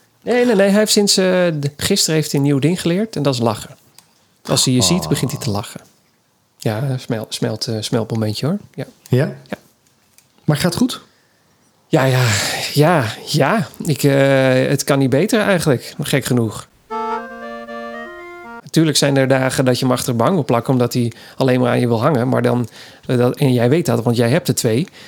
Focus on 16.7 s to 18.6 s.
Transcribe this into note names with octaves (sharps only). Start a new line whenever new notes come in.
A#3 A4
A#4
C5
A#3
D5
A#3 D5
D#5
F4
F5
A#3 A#4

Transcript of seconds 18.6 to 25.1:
Natuurlijk zijn er dagen dat je hem achter de bank wil plakken... omdat hij alleen maar aan je wil hangen. Maar dan, eh, dat, en jij weet dat, want jij hebt er twee.